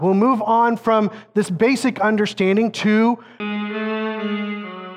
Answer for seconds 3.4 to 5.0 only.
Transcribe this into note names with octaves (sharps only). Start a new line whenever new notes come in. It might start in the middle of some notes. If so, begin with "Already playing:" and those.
Already playing: G#3
A3
G#3
F#3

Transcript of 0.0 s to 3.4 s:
We'll move on from this basic understanding to